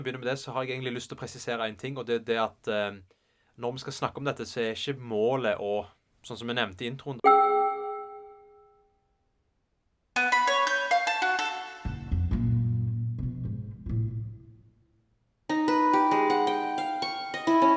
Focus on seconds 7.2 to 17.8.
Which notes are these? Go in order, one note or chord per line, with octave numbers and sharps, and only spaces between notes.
G#4 G5 E6
B3
B5
C#5
G6
F5
A5
F#4
A4
F#1
F2
F#2 A#2
B2 F3
G#2
A2 F4
D#4
B4
G4
G#3
F#5
G5
F5
C#6
D#5
E4
C#4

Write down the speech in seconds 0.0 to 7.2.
begynner med det, så har jeg egentlig lyst til å presisere en ting, og det er det at eh, når vi skal snakke om dette, så er ikke målet å, sånn som vi nevnte i introen,